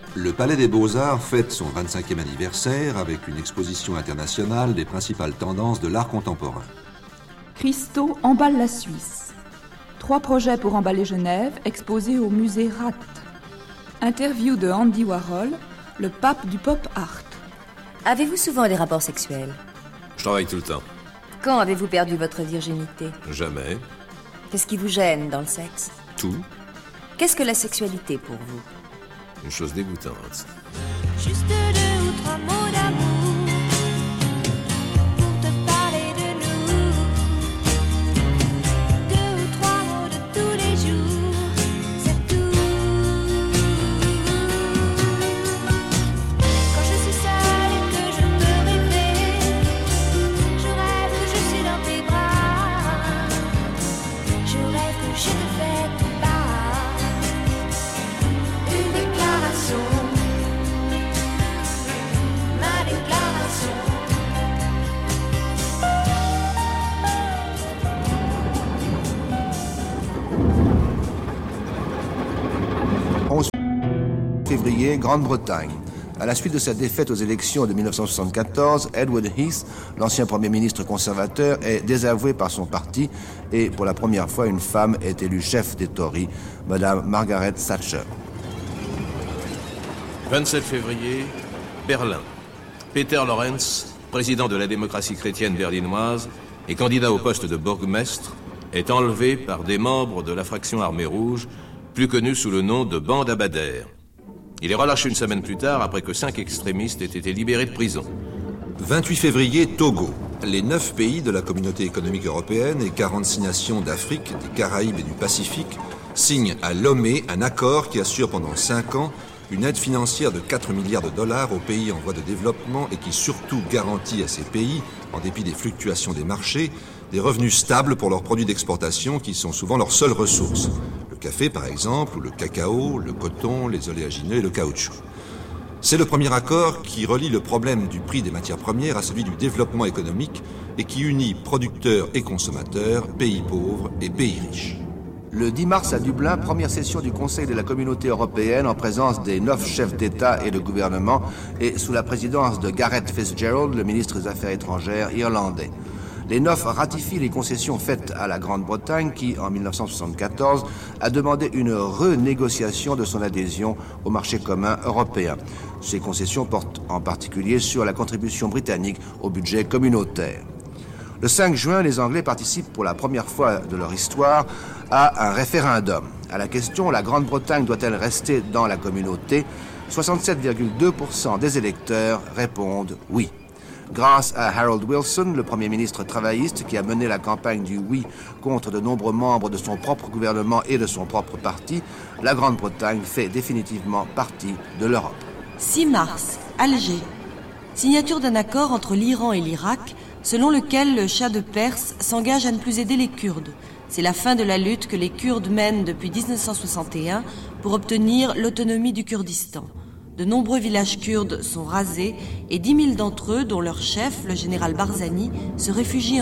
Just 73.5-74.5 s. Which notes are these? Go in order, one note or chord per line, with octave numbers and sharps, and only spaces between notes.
F1 D#2 B3
D1 B2 E3 F3